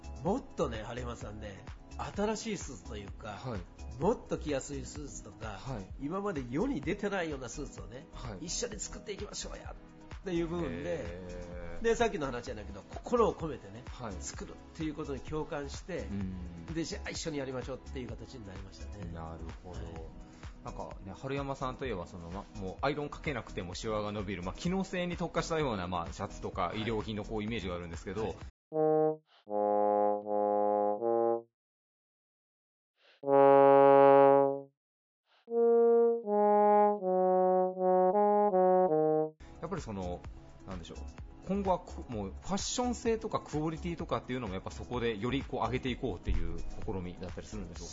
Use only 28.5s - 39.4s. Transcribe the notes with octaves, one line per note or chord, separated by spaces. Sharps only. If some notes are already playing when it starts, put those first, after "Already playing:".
D#3
G#2
G#2
A#2
C#3
A#3
G#3
F#3
F#3
G#3
F#3
D#3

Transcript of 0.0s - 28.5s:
もっとね晴山さんね新しいスーツというか、はい、もっと着やすいスーツとか、今まで世に出てないようなスーツをね、一緒に作っていきましょうやっていう部分ででさっきの話じゃないけど心を込めてね、はい、作るっていうことに共感して、でじゃあ一緒にやりましょうっていう形になりましたね。なるほど、はい。なんかね、春山さんといえばその、ま、もうアイロンかけなくてもシワが伸びる、まあ、機能性に特化したような、まあ、シャツとか医療品のこうイメージがあるんですけど、はい、